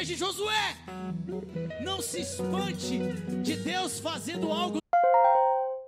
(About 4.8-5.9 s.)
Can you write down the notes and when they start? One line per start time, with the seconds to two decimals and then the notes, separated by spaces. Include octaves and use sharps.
4.93 F5
5.04 C5
5.14 A#5
5.24 G5
5.35 C5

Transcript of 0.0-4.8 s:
de Josué. Não se espante de Deus fazendo algo